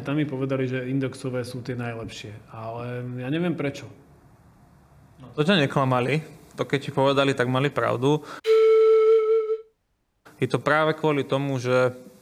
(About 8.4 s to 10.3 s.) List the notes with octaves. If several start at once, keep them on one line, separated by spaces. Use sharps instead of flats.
A4